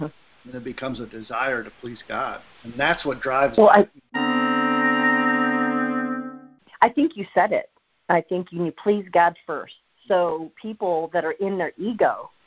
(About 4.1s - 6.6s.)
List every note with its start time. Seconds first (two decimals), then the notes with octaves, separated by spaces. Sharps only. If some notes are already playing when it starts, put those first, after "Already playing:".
4.15 D3 B3 C4 A#5